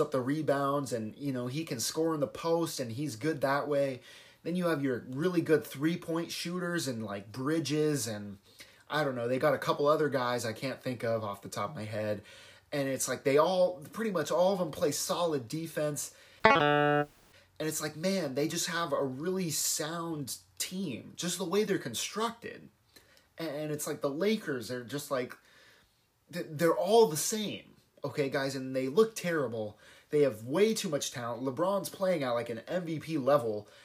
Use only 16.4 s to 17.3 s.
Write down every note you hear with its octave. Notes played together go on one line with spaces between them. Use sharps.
A3
C#4
E3
D3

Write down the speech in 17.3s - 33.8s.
and it's like, man, they just have a really sound team, just the way they're constructed. And it's like the Lakers are just like, they're all the same, okay, guys, and they look terrible. They have way too much talent. LeBron's playing at like an MVP level,